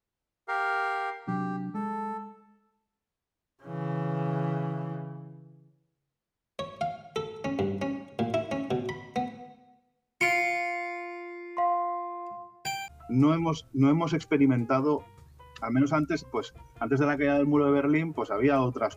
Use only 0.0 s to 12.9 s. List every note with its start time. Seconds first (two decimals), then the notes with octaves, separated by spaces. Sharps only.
0.48 G4 A#4 F5
1.27 C3 F#3 D4 G4
1.74 G#3 A4
3.63 C#3 E3
6.59 C#5
6.81 F5
7.16 A4
7.44 C#4
7.59 G2
7.82 C#4
8.19 A#2
8.34 E4
8.52 C#4
8.71 B2
8.89 B5
9.16 B3
10.21 F4 C#7 D7
11.57 F5 C6
12.65 G5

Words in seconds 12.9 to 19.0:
No hemos, no hemos experimentado, al menos antes, pues antes de la caída del muro de Berlín, pues había otras